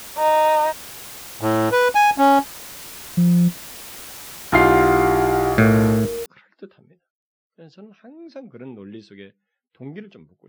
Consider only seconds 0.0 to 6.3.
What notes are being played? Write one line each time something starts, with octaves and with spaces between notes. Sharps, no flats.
D#4
A2
B4
G#5
C#4
F3
B1 E4 F4 G4 F#5 C7
A2 A#4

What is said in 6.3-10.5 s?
그럴듯합니다. 저는 항상 그런 논리 속에 동기를 좀 묻고